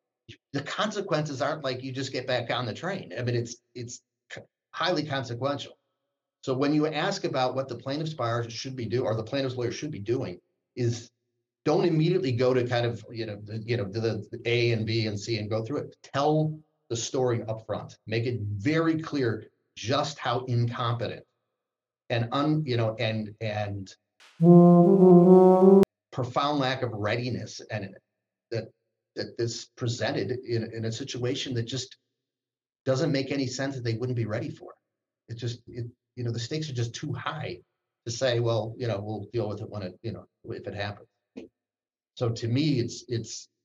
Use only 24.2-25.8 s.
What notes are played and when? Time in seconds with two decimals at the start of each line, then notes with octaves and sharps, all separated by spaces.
24.40 E3
24.46 F3
24.85 G3
24.98 F#3
25.11 F3
25.25 F#3
25.61 G3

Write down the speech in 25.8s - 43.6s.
profound lack of readiness and that that this presented in, in a situation that just doesn't make any sense that they wouldn't be ready for. It just it you know the stakes are just too high to say well you know we'll deal with it when it you know if it happens. So to me, it's it's